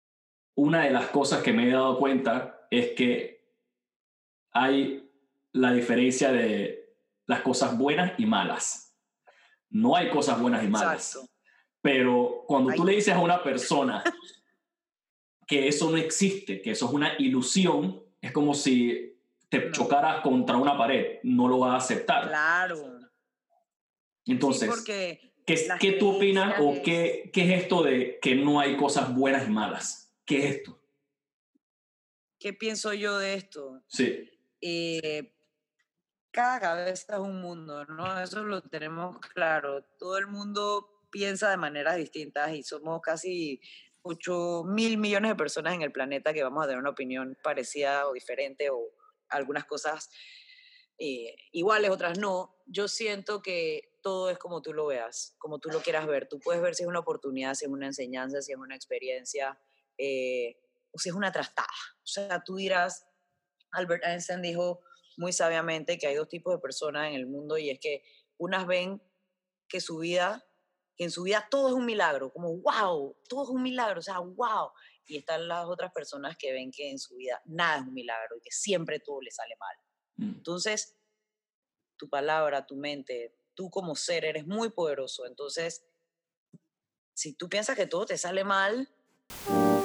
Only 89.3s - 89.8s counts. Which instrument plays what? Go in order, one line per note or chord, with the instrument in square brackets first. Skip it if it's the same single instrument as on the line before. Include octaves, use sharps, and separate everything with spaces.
[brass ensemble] A2 F#3 A#3 D4 [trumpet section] G4